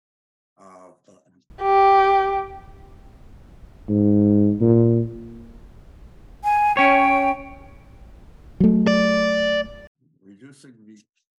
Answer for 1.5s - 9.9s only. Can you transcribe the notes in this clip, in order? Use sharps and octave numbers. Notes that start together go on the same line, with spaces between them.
G4
G#2
A#2
G#5
C#4 C#5 G5
F#3 A3
D5